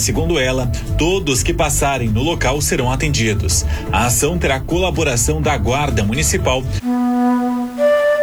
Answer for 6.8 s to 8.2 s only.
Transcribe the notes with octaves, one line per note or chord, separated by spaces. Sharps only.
B3
D5